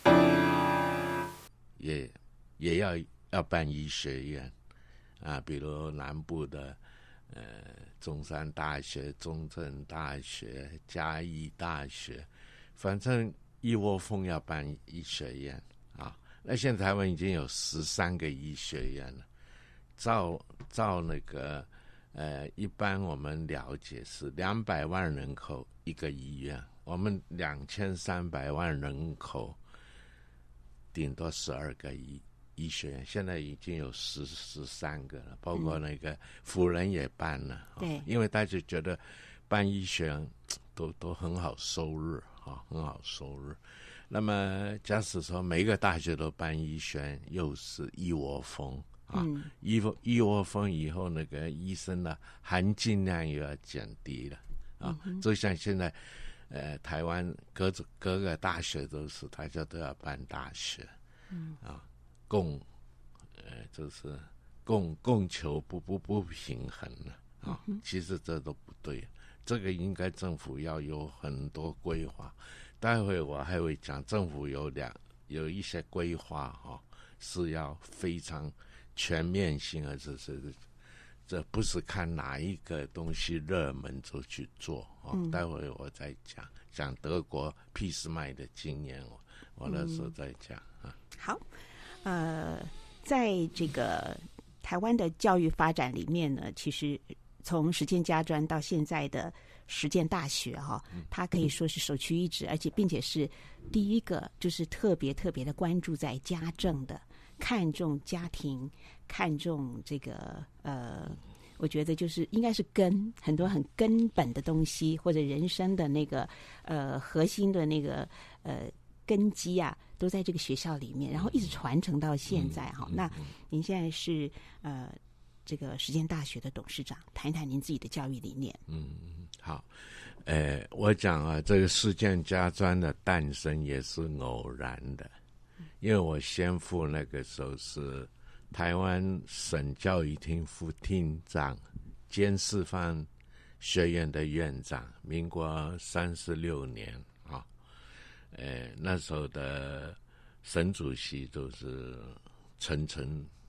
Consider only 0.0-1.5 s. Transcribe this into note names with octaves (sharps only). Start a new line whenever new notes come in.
F2 C#3 D4 E4 D5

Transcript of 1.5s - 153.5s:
也也要要办医学院啊，比如南部的。呃，中山大学、中正大学、嘉义大学，反正一窝蜂要办医学院啊。那现在台湾已经有十三个医学院了，照照那个呃，一般我们了解是两百万人口一个医院，我们两千三百万人口，顶多十二个医。医学院现在已经有十十三个了，包括那个辅仁也办了。嗯、对，因为大家觉得办医学院都都很好收入啊，很好收入。那么假使说每个大学都办医学院，又是一窝蜂啊，嗯、一一窝蜂以后，那个医生呢含金量又要减低了啊。嗯、就像现在，呃，台湾各种各个大学都是大家都要办大学，嗯啊。供，呃，就是供供求不不不平衡了啊！其实这都不对，这个应该政府要有很多规划。待会我还会讲，政府有两有一些规划哈，是要非常全面性，而且是这不是看哪一个东西热门就去做哦。嗯、待会我再讲讲德国俾斯麦的经验，我我那时候再讲啊、嗯。好，呃，在这个台湾的教育发展里面呢，其实。从实践家专到现在的实践大学，哈，它可以说是首屈一指，而且并且是第一个，就是特别特别的关注在家政的，看重家庭，看重这个呃，我觉得就是应该是根很多很根本的东西，或者人生的那个呃核心的那个呃根基啊，都在这个学校里面，然后一直传承到现在哈。那您现在是呃。这个实践大学的董事长，谈一谈您自己的教育理念。嗯，好，呃，我讲啊，这个实践家专的诞生也是偶然的，因为我先父那个时候是台湾省教育厅副厅长兼师范学院的院长，民国三十六年啊，呃，那时候的省主席都是陈诚。